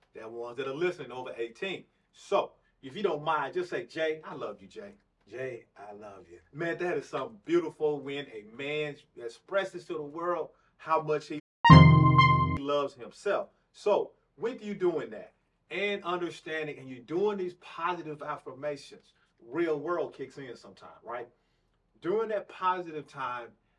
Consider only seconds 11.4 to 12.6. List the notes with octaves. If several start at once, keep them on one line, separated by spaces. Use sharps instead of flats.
A#5
F2 C3 D#3 C6
C6